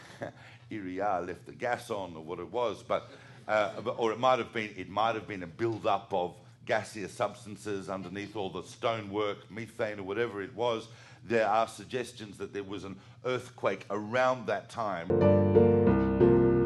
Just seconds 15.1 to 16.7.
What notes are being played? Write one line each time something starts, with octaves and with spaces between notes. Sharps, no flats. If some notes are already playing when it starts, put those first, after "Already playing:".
Already playing: G2 D3 F3 A#3 C5
G2 D5
D3 F3 A#3
C2
C3 F3 A#3